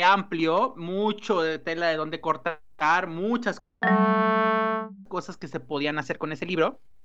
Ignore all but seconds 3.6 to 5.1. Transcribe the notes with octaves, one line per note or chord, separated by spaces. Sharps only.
F#3 G3 A3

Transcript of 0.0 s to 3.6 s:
amplio, mucho de tela de dónde cortar, muchas